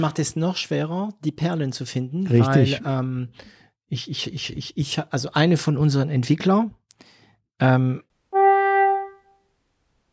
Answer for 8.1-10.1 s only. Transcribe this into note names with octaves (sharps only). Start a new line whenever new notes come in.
G4